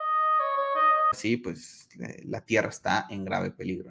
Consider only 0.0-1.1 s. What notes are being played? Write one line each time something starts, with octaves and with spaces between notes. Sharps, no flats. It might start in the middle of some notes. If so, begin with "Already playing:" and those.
Already playing: D#5
C#5
C#5
D#5
D#5